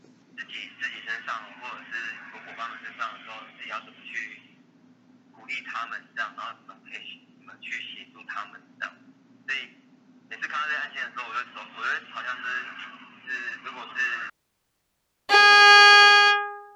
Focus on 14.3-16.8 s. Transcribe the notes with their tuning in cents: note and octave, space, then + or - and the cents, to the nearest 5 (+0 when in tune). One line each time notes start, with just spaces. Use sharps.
G#4 -25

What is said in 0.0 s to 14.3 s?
自己自己身上，或者是有伙伴们身上的时候，自己要怎么去鼓励他们这样，然后怎么可以怎么去协助他们这样。所以每次看到这案件的时候，我就说，我觉得好像是是如果是